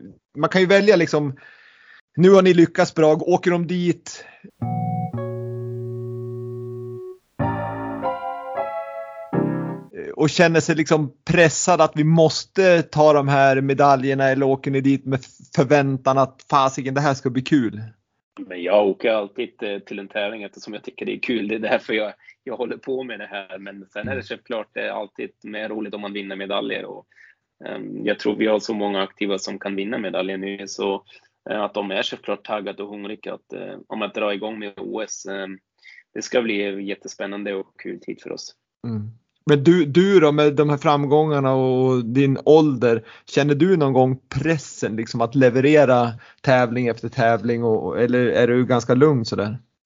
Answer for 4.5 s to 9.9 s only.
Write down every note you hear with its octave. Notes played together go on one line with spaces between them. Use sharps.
A#2 D#3 F3 F#5
A#2 F#4 C#5
A1 D5 G5 A#5
C5 F5 G5 B5
C#5 E5 G#5
C3 E3 G3 A#3 C4 D4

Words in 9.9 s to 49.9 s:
och känner sig liksom pressade att vi måste ta de här medaljerna eller åker ni dit med förväntan att fasiken det här ska bli kul? Men jag åker alltid till en tävling eftersom jag tycker det är kul. Det är därför jag, jag håller på med det här. Men sen är det självklart det är alltid mer roligt om man vinner medaljer. Och, um, jag tror vi har så många aktiva som kan vinna medaljer nu så uh, att de är självklart taggade och hungriga att, uh, om att dra igång med OS. Um, det ska bli jättespännande och kul tid för oss. Mm. Men du, du då med de här framgångarna och din ålder, känner du någon gång pressen liksom att leverera tävling efter tävling och, eller är du ganska lugn sådär?